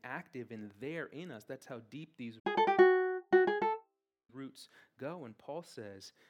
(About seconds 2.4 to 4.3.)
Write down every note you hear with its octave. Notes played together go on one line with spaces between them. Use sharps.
G#4
A4
G4
F#4
F#4
G#4
A4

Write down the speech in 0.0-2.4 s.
active and there in us. That's how deep these